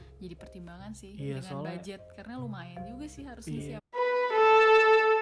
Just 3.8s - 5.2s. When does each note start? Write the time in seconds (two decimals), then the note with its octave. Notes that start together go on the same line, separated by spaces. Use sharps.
3.95 B4
4.33 A4